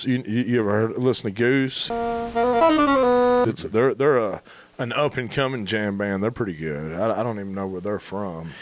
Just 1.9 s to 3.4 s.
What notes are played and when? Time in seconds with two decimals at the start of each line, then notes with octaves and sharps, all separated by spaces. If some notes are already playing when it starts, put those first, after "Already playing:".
Already playing: A#3
2.35 A#3
2.44 B3
2.53 A#3
2.61 E4
2.69 D#4
2.78 D4
2.87 C#4
2.96 C4
3.03 B3